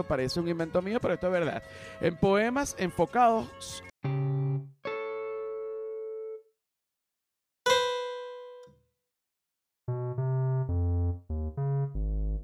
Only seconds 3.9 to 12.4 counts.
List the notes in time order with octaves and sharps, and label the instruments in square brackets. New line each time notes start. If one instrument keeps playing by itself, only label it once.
[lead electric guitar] C#3 G4
A4 C#5
[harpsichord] B4 C5
[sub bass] B2
C3
F2
D#2
C#3
G#1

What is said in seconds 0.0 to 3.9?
parece un invento mío, pero esto es verdad, en poemas enfocados